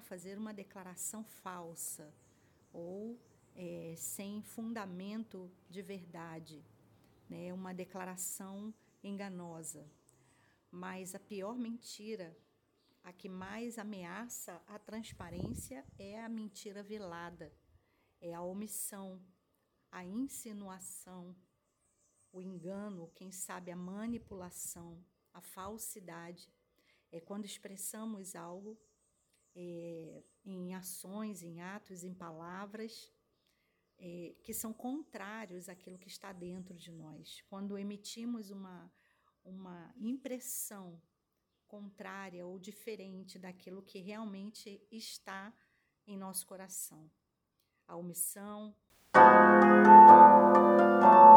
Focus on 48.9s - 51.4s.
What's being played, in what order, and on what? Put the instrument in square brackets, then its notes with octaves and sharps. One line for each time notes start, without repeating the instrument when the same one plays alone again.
[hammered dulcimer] G#2 F3 G#3 B3 F#4
G#4
A4
G#2 F3 B3 D5
D5
F5
B2 F#3 A3 A5
A5